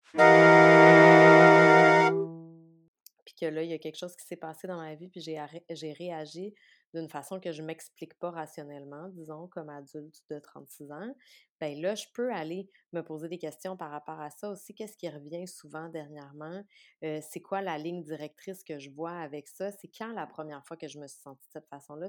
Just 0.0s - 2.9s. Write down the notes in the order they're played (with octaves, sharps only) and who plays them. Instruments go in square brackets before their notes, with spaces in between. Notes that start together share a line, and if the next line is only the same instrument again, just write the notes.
[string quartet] E3 [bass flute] G4 [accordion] A#4 F5 F#5 [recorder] D#5